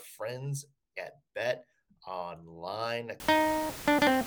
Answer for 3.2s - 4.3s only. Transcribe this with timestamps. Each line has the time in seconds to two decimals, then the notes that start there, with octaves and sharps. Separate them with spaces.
3.28 D#4
3.88 D4
4.02 D4
4.07 C4